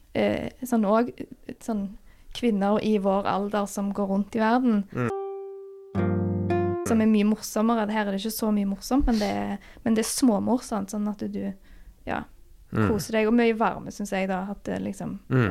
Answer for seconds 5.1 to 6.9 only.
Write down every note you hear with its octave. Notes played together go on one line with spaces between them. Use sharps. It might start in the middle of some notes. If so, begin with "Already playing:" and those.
Already playing: G4
G2 F3 A#3
F4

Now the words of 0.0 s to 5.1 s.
eh, Sånn òg sånn kvinner i vår alder som går rundt i verden, Mm.